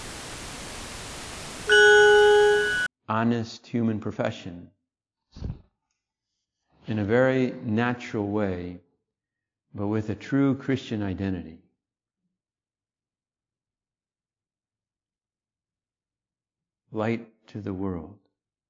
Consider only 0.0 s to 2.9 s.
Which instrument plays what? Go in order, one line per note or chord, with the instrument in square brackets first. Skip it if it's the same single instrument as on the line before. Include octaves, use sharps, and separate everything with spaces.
[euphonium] G#4 [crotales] F#6 G#6 F#7